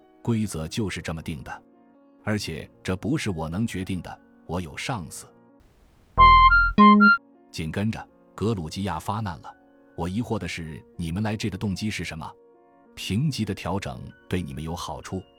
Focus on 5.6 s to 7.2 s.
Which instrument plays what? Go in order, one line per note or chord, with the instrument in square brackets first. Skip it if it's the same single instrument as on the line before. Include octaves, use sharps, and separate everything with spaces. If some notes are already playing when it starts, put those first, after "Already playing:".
[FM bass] E1 [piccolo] C6
[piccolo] F6
[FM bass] G#3 [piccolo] C6
[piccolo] F6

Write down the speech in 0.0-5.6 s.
规则就是这么定的。而且这不是我能决定的，我有上司。